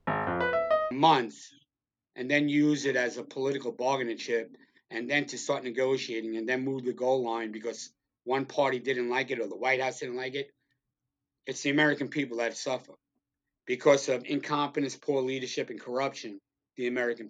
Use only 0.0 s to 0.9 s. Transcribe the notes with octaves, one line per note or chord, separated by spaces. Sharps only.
G#1
F2
B4
E5
D#5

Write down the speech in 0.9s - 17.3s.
months and then use it as a political bargaining chip and then to start negotiating and then move the goal line because one party didn't like it or the White House didn't like it, it's the American people that suffer. Because of incompetence, poor leadership, and corruption, the American